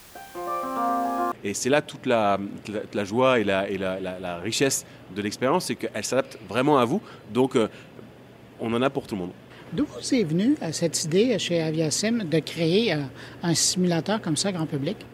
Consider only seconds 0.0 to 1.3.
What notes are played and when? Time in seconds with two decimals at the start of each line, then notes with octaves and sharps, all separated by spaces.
0.15 G5
0.35 F3
0.47 D5
0.63 C4
0.76 A#3
0.88 G4
1.04 G#5
1.18 F4